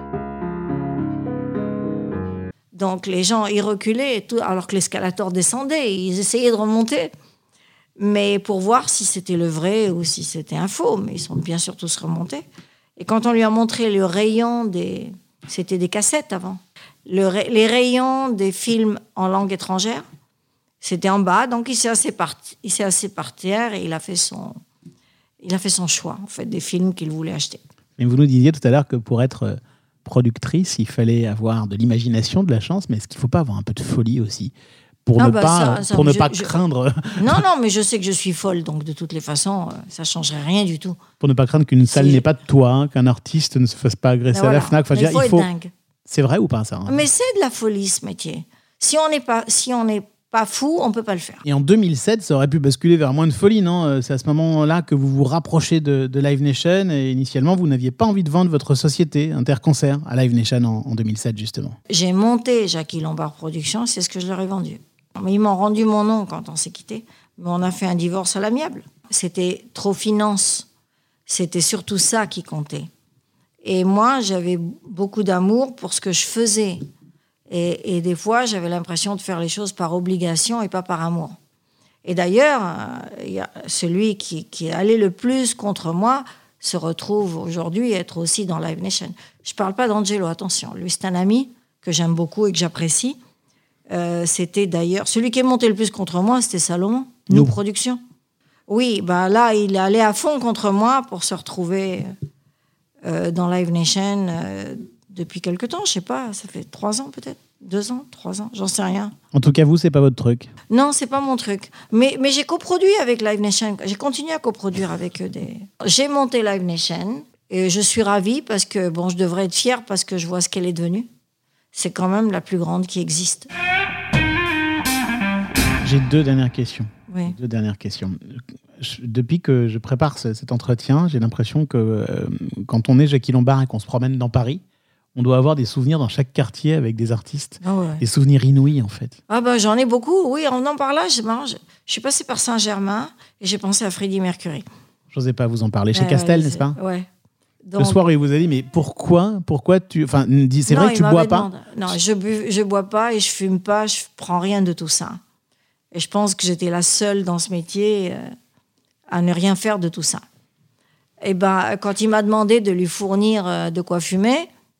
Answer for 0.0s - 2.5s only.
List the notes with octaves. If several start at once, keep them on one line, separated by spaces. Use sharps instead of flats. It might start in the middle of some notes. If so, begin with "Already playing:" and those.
Already playing: C#2
C#2
F3
C#3
G#2
B3
G#3
D#3
F#2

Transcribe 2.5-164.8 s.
Donc les gens, ils reculaient et tout, alors que l'escalator descendait. Ils essayaient de remonter. Mais pour voir si c'était le vrai ou si c'était un faux. Mais ils sont bien sûr tous remontés. Et quand on lui a montré le rayon des... C'était des cassettes avant. Le les rayons des films en langue étrangère, c'était en bas. Donc il s'est assis par, il s'est terre et il a fait son... Il a fait son choix, en fait, des films qu'il voulait acheter. Mais vous nous disiez tout à l'heure que pour être euh, productrice, il fallait avoir de l'imagination, de la chance, mais est-ce qu'il ne faut pas avoir un peu de folie aussi? Pour Ah ne bah pas, ça- ça, pour ne je- pas je- craindre Non, non, mais je sais que je suis folle, donc de toutes les façons, euh, ça changerait rien du tout. pour ne pas craindre qu'une salle n'ait pas de toit, hein, qu'un artiste ne se fasse pas agresser Mais à la. Fnac. Enfin, dire, il faut dingue. C'est vrai ou pas ça hein Mais c'est de la folie, ce métier. Si on n'est pas, si on n'est pas fou, on peut pas le faire. Et en 2007, ça aurait pu basculer vers moins de folie, non Euh, C'est à ce moment-là que vous vous rapprochez de, de Live Nation et initialement, vous n'aviez pas envie de vendre votre société Interconcert à Live Nation en, en 2007, justement. J'ai monté Jackie Lombard Productions, c'est ce que je leur ai vendu. Ils m'ont rendu mon nom quand on s'est quitté. Mais on a fait un divorce à l'amiable. C'était trop finance. C'était surtout ça qui comptait. Et moi, j'avais beaucoup d'amour pour ce que je faisais. Et, des fois, j'avais l'impression de faire les choses par obligation et pas par amour. Et d'ailleurs, euh, celui qui, qui est allé le plus contre moi se retrouve aujourd'hui être aussi dans Live Nation. Je parle pas d'Angelo, attention. Lui, c'est un ami que j'aime beaucoup et que j'apprécie. Euh, c'était d'ailleurs celui qui est monté le plus contre moi, c'était Salomon, nous. Productions. Oui, bah là, il est allé à fond contre moi pour se retrouver euh, dans Live Nation euh, depuis quelque temps. Je sais pas, ça fait trois ans peut-être, deux ans, trois ans, j'en sais rien. En tout cas, vous, c'est pas votre truc. Non, c'est pas mon truc. Mais, mais j'ai coproduit avec Live Nation. J'ai continué à coproduire avec eux des. J'ai monté Live Nation et je suis ravie parce que bon, je devrais être fière parce que je vois ce qu'elle est devenue. C'est quand même la plus grande qui existe. J'ai deux dernières questions. Oui. Deux dernières questions. Je- depuis que je prépare ce- cet entretien, j'ai l'impression que euh, quand on est Jackie Lombard et qu'on se promène dans Paris, on doit avoir des souvenirs dans chaque quartier avec des artistes. Ah ouais. Des souvenirs inouïs, en fait. Ah ben j'en ai beaucoup. Oui, en en parlant, je, je, je suis passée par Saint-Germain et j'ai pensé à Freddie Mercury. J'osais pas vous en parler. Chez Ouais, Castel, ouais, n'est-ce pas? C'est- Le soir, il vous a dit, mais pourquoi, pourquoi tu... Enfin, c'est vrai que tu bois pas Non, je bu, je bois pas et je fume pas, je prends rien de tout ça. Et je pense que j'étais la seule dans ce métier euh, à ne rien faire de tout ça. Et ben, quand il m'a demandé de lui fournir euh, de quoi fumer,